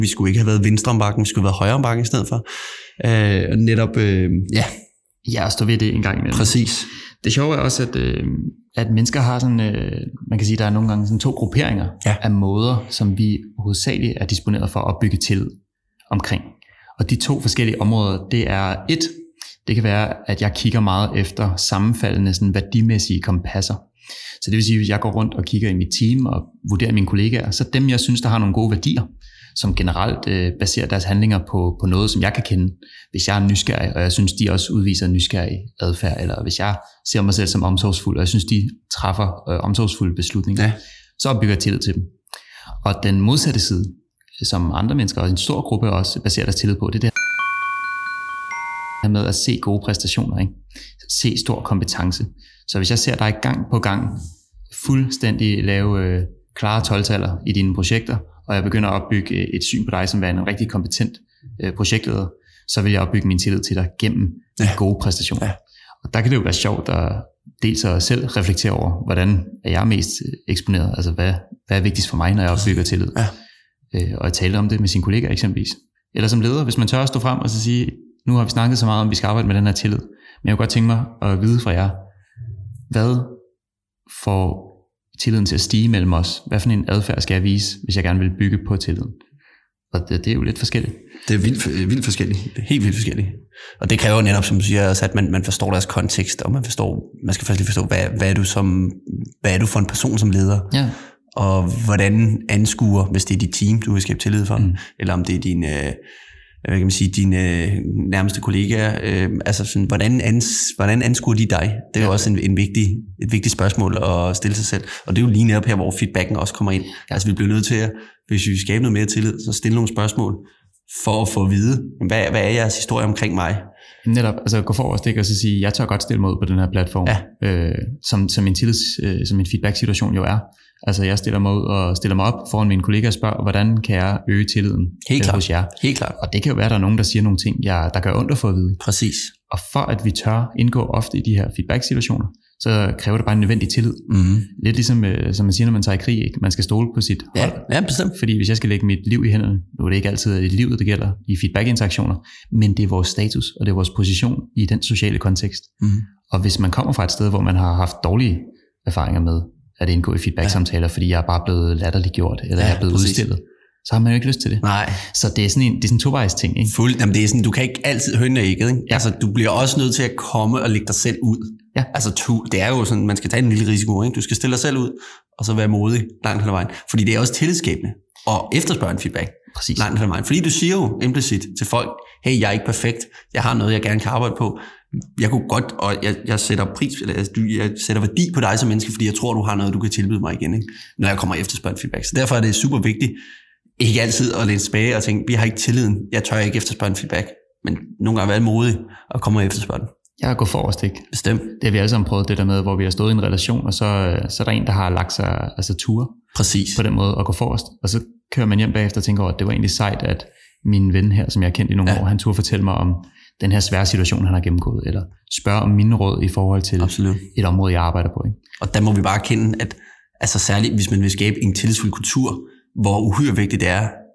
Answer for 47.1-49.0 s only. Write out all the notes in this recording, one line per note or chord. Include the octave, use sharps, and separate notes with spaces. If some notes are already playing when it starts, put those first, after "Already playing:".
F#6 D7
C#6
C#6
F#6
F#6
C#6
A#5 C7
A#5